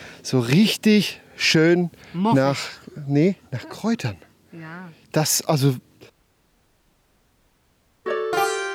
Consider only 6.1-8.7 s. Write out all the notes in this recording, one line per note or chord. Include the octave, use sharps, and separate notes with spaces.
F#4 A4 C#5 D5
F4 G4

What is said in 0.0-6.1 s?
so richtig schön Moffig. nach, nee, nach Kräutern. Ja. Das, also,